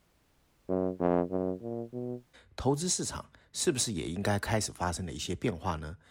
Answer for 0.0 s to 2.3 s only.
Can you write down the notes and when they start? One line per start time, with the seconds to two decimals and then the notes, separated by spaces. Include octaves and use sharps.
0.68 F#2
1.00 F2
1.30 F#2
1.61 A#2
1.92 B2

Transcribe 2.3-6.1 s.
投资市场是不是也应该开始发生了一些变化呢？